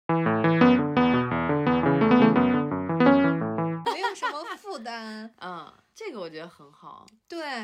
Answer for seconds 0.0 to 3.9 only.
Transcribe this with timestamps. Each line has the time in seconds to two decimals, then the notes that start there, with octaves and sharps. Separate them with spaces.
0.09 E3
0.26 A2
0.44 E3
0.61 F#2 B3
0.79 D3
0.96 E2 B3
1.14 B2
1.31 E2
1.49 D3
1.67 E2 B3
1.83 C#3 E3
2.01 E2 A3
2.11 B3
2.19 C#3 E3 A3
2.36 F#2 B3
2.54 D3
2.71 F#2
2.89 E3
3.00 B3
3.06 F#2 C#4
3.24 E3
3.41 A2
3.58 E3